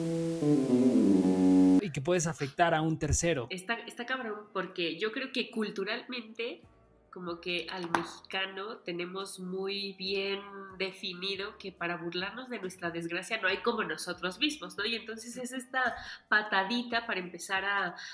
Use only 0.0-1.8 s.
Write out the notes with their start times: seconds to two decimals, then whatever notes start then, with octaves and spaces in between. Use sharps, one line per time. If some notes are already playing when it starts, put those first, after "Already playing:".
Already playing: E3
0.41 D3
0.55 C3
0.69 B2
0.81 C3
0.92 A2
1.02 G2
1.12 F#2
1.22 F#2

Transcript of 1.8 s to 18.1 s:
Y que puedes afectar a un tercero. Está, está cabrón, porque yo creo que culturalmente como que al mexicano tenemos muy bien definido que para burlarnos de nuestra desgracia no hay como nosotros mismos, ¿no? Y entonces es esta patadita para empezar a,